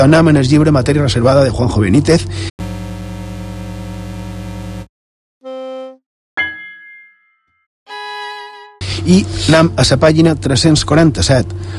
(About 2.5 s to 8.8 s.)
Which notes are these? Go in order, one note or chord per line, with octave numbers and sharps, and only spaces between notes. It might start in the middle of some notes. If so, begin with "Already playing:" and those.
A#1 G#2 F#3
C4
G#6 C7 F#7
G#4 B5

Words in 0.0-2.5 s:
donem en el llibre Matèria reservada de Juanjo Benítez